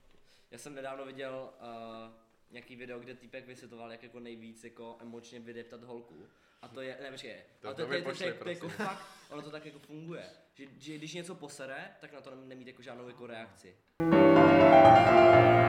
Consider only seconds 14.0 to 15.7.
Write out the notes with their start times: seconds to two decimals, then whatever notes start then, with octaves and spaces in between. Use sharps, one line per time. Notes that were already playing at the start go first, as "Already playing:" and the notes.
Already playing: E3
14.12 G2 C#5
14.36 G1 F5
14.48 C#5
14.60 G1 E5
14.72 G5
14.84 A#1 G5
14.95 F5
15.07 A#2 E5
15.17 F5
15.33 A#1